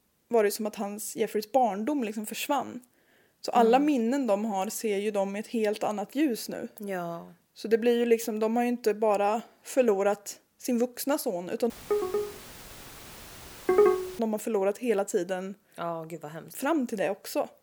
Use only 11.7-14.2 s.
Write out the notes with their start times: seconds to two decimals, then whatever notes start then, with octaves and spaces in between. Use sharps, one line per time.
11.91 G#4
12.02 F#4
12.14 G#4
13.69 F#4
13.78 G#4
13.86 F#4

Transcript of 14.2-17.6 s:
de har förlorat hela tiden Ja, gud vad hemskt. fram till det också.